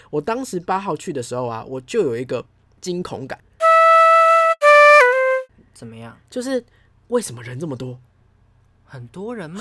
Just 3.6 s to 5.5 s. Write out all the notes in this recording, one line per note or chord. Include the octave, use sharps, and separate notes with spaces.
E5
D5
B4
C5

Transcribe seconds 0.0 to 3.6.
我当时八号去的时候啊，我就有一个惊恐感，